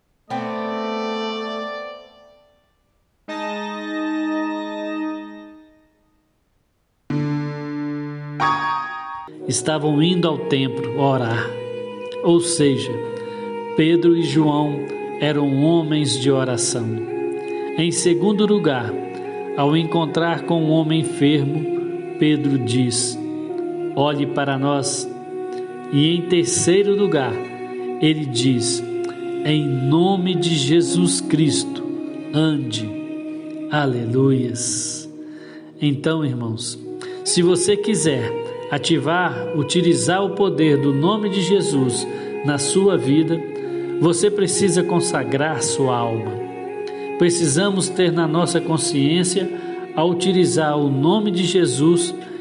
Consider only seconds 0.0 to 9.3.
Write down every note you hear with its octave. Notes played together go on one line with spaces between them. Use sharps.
A3 B3 C4 D5
G#3 D#4 D#5 A5 A#6
D3
G5 A#5 C#6 D#6 G#6